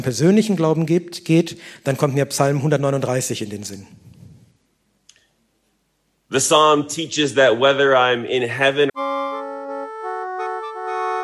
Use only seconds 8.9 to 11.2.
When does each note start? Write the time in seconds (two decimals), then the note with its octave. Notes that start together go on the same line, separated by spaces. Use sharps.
8.96 C#4 C6 D6
9.32 A4
9.68 A4
10.03 F#4
10.39 A4 C#6 D#6
10.63 D6 E6
10.75 F#4
10.87 C#6 D#6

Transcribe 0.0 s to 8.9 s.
persönlichen Glauben geht, geht, dann kommt mir Psalm 139 in den Sinn. The psalm teaches that whether I'm in heaven